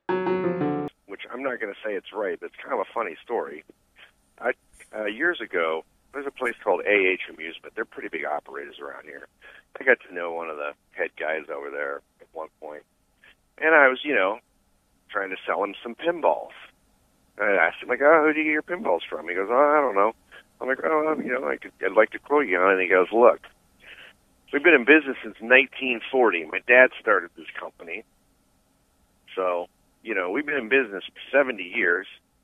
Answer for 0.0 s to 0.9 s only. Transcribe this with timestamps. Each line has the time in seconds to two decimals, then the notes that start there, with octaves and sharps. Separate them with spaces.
0.09 F#3
0.26 F#3
0.44 F3
0.61 D3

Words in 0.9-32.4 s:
which I'm not going to say it's right, but it's kind of a funny story. I uh, years ago, there's a place called AH Amusement. They're pretty big operators around here. I got to know one of the head guys over there at one point, and I was, you know, trying to sell him some pinballs. And I asked him, like, "Oh, who do you get your pinballs from?" He goes, "Oh, I don't know." I'm like, "Oh, you know, I could, I'd like to quote you on." And he goes, "Look, we've been in business since 1940. My dad started this company." So, you know, we've been in business for 70 years.